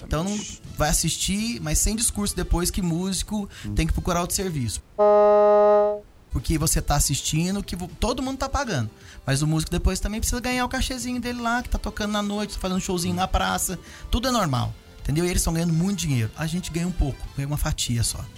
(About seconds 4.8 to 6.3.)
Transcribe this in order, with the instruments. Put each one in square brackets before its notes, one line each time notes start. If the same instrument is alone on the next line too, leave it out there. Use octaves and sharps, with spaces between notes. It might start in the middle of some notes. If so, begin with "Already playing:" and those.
[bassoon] G#3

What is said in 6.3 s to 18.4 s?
Porque você tá assistindo, que todo mundo tá pagando. Mas o músico depois também precisa ganhar o cachezinho dele lá, que tá tocando na noite, fazendo um showzinho na praça. Tudo é normal. Entendeu? E eles estão ganhando muito dinheiro. A gente ganha um pouco, ganha uma fatia só.